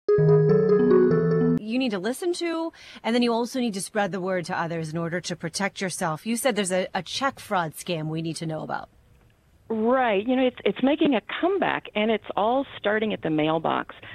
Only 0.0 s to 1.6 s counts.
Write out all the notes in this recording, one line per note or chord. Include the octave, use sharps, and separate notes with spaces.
G#4
D#3
G#4
F#3 A4
G#4
B3
F#4
E3 A4
A4
B3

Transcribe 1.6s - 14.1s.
you need to listen to. And then you also need to spread the word to others in order to protect yourself. You said there's a, a check fraud scam we need to know about. Right. You know, it's it's making a comeback, and it's all starting at the mailbox.